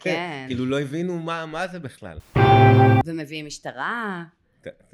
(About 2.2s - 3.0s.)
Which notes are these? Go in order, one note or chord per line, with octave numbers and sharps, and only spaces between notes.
A2 C3 G4